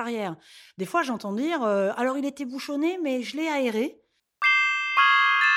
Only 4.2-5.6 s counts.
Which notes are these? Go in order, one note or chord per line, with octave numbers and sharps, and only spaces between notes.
D6 G6 C7 E7 G7
C#6 D#6 F6 G#6 F#7
A6 E7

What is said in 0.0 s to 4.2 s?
arrière. Des fois, j'entends dire, euh, alors il était bouchonné, mais je l'ai aéré,